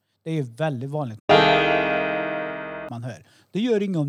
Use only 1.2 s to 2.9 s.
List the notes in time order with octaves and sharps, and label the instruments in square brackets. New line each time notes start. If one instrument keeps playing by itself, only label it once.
[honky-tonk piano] C2 D7 F7 [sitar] D#3 [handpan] G#4 A4 [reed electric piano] D#5 F5